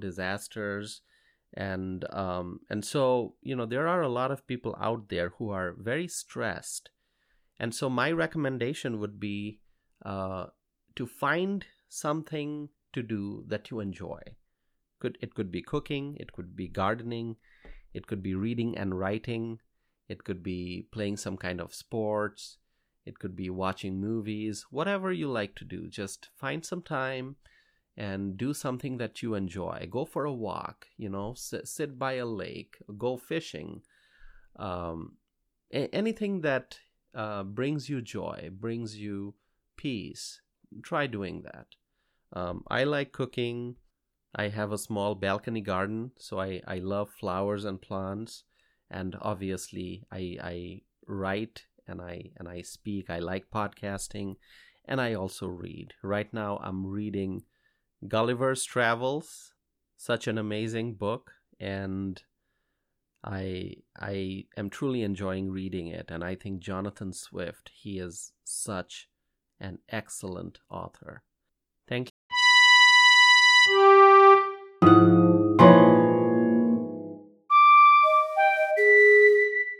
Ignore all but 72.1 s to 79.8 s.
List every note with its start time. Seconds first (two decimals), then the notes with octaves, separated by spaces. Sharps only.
72.32 B5
73.68 G4
74.82 G#2 F3 E4 F#5 D#6
75.59 A#2 E3 F3 D#4 C#5 B5 C6
77.50 D6
78.04 D#5
78.36 G5
78.77 G#4 B6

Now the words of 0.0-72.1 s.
disasters, and um, and so you know there are a lot of people out there who are very stressed, and so my recommendation would be uh, to find something to do that you enjoy. Could it could be cooking, it could be gardening, it could be reading and writing, it could be playing some kind of sports, it could be watching movies, whatever you like to do. Just find some time and do something that you enjoy. Go for a walk, you know, sit, sit by a lake, go fishing. Um, a- anything that uh, brings you joy, brings you peace, try doing that. Um, I like cooking. I have a small balcony garden, so I, I love flowers and plants. And obviously, I, I write and I and I speak. I like podcasting, and I also read. Right now, I'm reading Gulliver's Travels, such an amazing book, and I I am truly enjoying reading it. And I think Jonathan Swift, he is such an excellent author. Thank